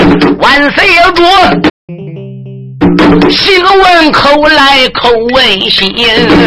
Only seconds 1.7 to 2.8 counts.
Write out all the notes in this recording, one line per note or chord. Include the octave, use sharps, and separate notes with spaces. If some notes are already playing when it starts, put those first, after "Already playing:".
E3 F3
G3
D3
E3
C3 G3
G3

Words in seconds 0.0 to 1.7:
万岁主，